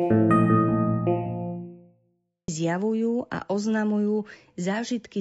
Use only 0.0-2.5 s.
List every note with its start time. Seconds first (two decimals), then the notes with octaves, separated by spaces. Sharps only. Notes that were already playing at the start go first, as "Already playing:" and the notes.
Already playing: F3
0.10 A2
0.30 A#1 D#5
0.50 A2
0.68 A#1
0.87 A#1
1.07 F3
1.26 A#1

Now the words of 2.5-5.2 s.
zjavujú a oznamujú zážitky